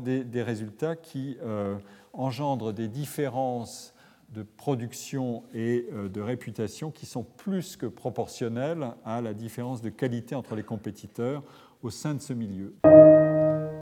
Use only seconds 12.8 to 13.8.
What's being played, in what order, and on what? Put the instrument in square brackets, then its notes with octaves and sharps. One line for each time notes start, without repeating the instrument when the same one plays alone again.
[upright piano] D#3 D#5